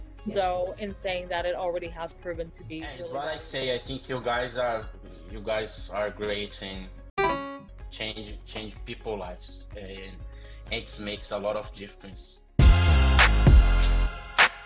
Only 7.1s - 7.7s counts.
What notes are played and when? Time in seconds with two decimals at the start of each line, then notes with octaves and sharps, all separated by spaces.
7.18 G4
7.24 E4
7.29 C#4